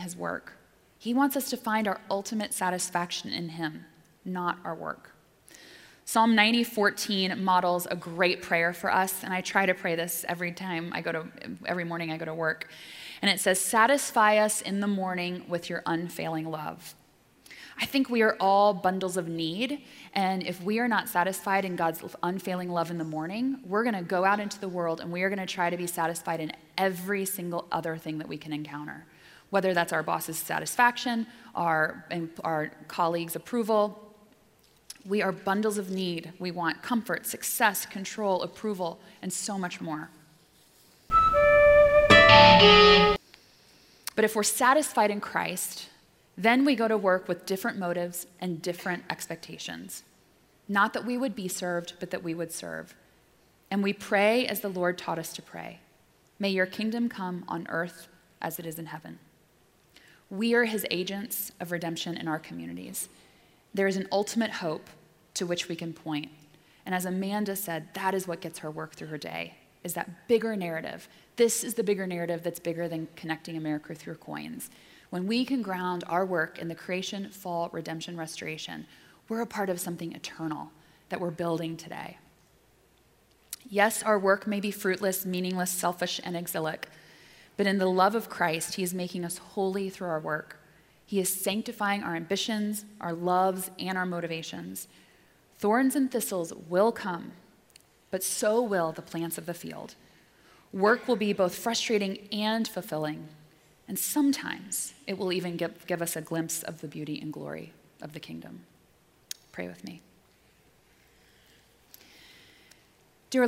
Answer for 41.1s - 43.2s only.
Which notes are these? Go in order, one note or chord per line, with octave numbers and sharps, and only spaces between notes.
E6
D5
D5 E5
A2 F#3 A5
F#3 G#4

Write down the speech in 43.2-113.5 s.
But if we're satisfied in Christ, then we go to work with different motives and different expectations. Not that we would be served, but that we would serve. And we pray as the Lord taught us to pray May your kingdom come on earth as it is in heaven. We are his agents of redemption in our communities. There is an ultimate hope to which we can point. And as Amanda said, that is what gets her work through her day, is that bigger narrative. This is the bigger narrative that's bigger than connecting America through coins. When we can ground our work in the creation, fall, redemption, restoration, we're a part of something eternal that we're building today. Yes, our work may be fruitless, meaningless, selfish, and exilic, but in the love of Christ, He is making us holy through our work. He is sanctifying our ambitions, our loves, and our motivations. Thorns and thistles will come, but so will the plants of the field. Work will be both frustrating and fulfilling, and sometimes it will even give, give us a glimpse of the beauty and glory of the kingdom. Pray with me. Dear